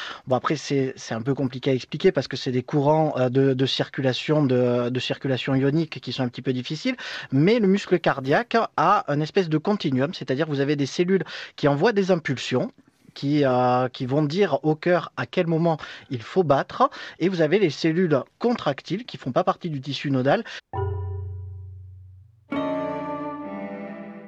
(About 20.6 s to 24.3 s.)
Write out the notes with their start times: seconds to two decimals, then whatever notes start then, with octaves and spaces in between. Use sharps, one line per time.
20.73 F#2 A#2 G4
22.52 F2 D3 C#4 D4 A4 D5 D#5
23.44 E3 G3 G#3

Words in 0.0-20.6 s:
bon après c'est, un peu compliqué à expliquer parce que c'est des courants euh, de, circulation, de, circulation ionique qui sont un petit peu difficiles, mais le muscle cardiaque a un espèce de continuum, c'est-à-dire vous avez des cellules qui envoient des impulsions qui, euh, qui vont dire au cœur à quel moment il faut battre. Et vous avez les cellules contractiles qui font pas partie du tissu nodal